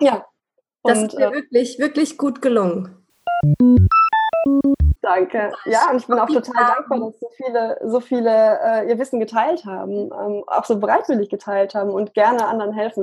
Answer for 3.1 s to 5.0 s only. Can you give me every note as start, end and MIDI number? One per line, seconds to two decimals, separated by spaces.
3.27 3.40 77
3.43 3.54 50
3.60 3.76 59
3.77 3.87 42
3.91 4.08 88
4.13 4.29 81
4.33 4.44 76
4.46 4.60 61
4.64 4.74 61
4.80 4.91 38